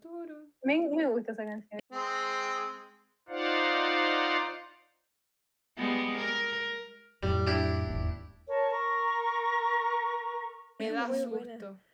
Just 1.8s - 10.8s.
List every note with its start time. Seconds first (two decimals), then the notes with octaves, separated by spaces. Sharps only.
1.92 G#3 C4
3.29 D#4 F4 C5 D5 F5 F#5
5.77 G3 G#3 B3
6.18 A#4
7.23 F2 A2 F#3 G3
7.47 D4 E4 G4
7.87 E1 D#2 G#2
8.49 A#4 C#5 A5
8.70 A#4 A#5 C#6